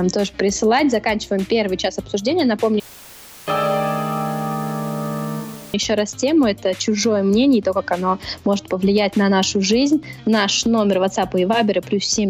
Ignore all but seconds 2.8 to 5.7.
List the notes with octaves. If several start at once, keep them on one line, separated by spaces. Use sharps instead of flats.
D#3 A3 D4 G#4 D5 D#5 G5 E6